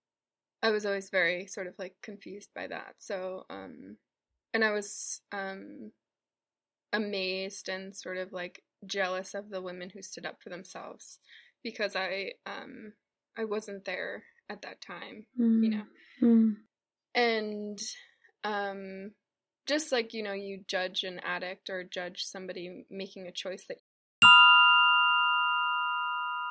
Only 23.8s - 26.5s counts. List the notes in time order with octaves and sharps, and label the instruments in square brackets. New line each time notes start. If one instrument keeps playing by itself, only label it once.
[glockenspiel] B5 D#6 F6 F7